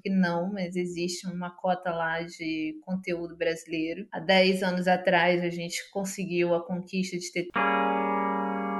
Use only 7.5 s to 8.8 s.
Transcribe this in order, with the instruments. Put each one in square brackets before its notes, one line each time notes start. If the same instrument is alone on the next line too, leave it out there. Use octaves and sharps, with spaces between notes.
[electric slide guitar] G3 A#3 C#4 G#4